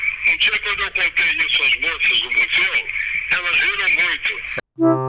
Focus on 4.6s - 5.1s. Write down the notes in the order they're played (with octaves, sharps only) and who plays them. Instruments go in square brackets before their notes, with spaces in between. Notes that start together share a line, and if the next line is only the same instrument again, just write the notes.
[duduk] C3 [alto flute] E4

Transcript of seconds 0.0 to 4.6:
Um dia, quando eu contei isso às moças do museu, elas viram muito.